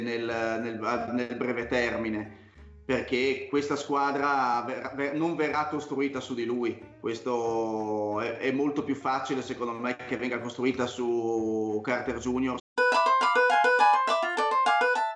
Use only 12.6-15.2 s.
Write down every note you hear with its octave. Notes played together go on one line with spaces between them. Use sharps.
B4
E5 B5 D6
C5
F5 B5 D6
B4
F5 G#5 C6
B4
D5 G#5 B5
C5
E5 B5 D6
F4
A4 D5
C5
F5 G#5 D6
B4
E5 A5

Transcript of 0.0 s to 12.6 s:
nel, nel- nel breve termine perché questa squadra ver- ver- non verrà costruita su di lui. Questo è, è molto più facile, secondo me, che venga costruita su Carter Jr.